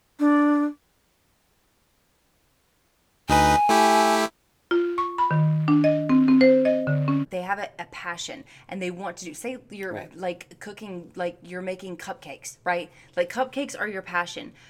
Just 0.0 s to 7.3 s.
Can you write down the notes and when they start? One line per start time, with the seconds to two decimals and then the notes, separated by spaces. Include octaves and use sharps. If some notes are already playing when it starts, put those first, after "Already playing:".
0.19 D4
3.29 D2 D#4 B4 G#5
3.69 A3 E4 G4
4.71 F4
4.98 C#6
5.18 B5
5.31 D#3
5.68 D4
5.84 D#5
6.09 C4
6.28 C4
6.41 C5
6.65 D#5
6.87 D3
7.08 C#4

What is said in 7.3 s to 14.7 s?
They have a, a passion and they want to do. Say you're Right. like cooking, like you're making cupcakes, right? Like cupcakes are your passion,